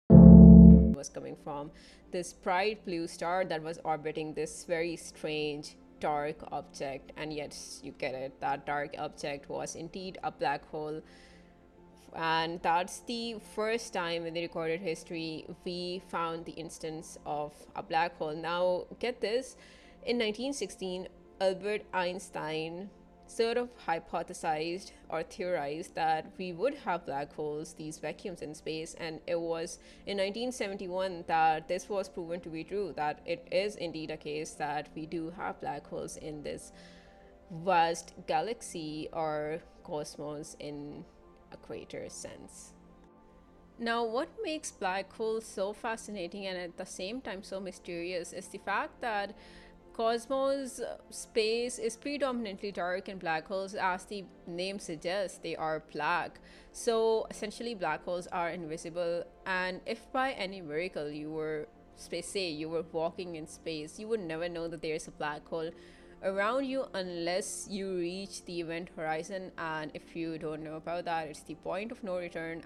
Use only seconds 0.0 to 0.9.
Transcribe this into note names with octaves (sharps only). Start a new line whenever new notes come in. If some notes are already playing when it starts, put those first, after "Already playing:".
C#2 F3 A3